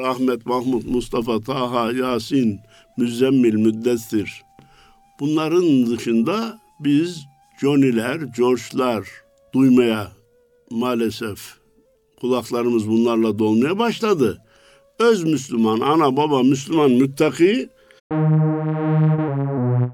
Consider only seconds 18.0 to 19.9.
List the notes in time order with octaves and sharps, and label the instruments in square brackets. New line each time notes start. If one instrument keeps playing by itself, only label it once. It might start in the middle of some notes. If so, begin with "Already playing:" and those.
[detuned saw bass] D#3
D#3
C#3
B2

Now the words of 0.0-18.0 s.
Ahmet, Mahmut, Mustafa, Taha, Yasin, Müzzemmil, Müddessir. Bunların dışında biz Johnny'ler, George'lar duymaya maalesef kulaklarımız bunlarla dolmaya başladı. Öz Müslüman, ana baba Müslüman müttaki